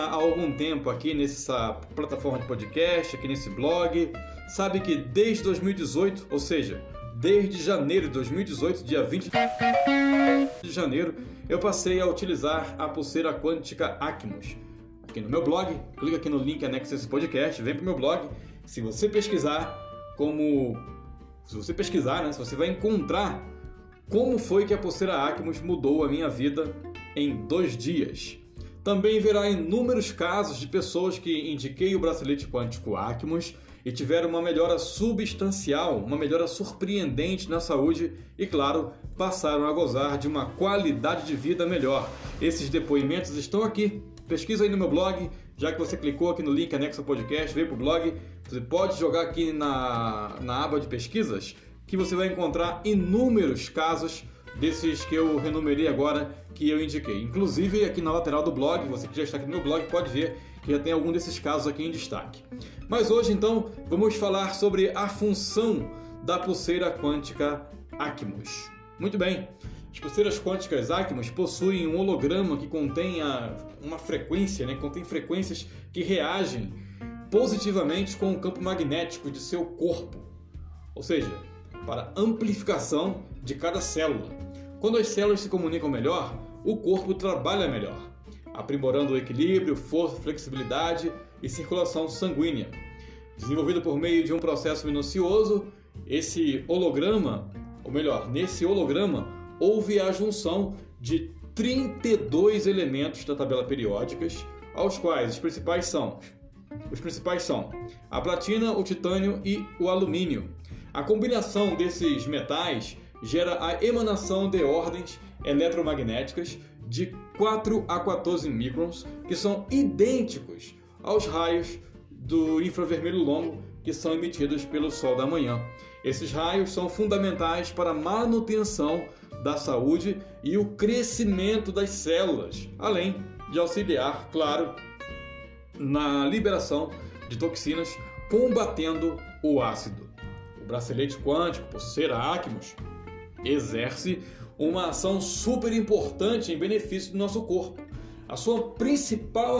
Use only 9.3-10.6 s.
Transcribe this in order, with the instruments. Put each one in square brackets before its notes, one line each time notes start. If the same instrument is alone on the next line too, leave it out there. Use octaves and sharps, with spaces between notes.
[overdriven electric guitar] A#3 [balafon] D#5 F#5
[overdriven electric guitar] A#3 [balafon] F#5
[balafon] C#5 F5
[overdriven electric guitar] C#4
[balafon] D#5
F5
B4 D#5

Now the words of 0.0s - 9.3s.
há algum tempo aqui nessa plataforma de podcast, aqui nesse blog, sabe que desde 2018, ou seja, desde janeiro de 2018, dia 20